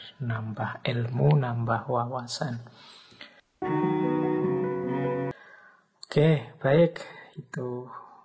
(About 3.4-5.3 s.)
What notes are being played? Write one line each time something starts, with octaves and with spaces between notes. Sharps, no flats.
D#3 F#4
F#3
B3
F#4
C#3 F#3
B4
C#3 B3
B4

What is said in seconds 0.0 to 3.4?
nambah ilmu, nambah wawasan.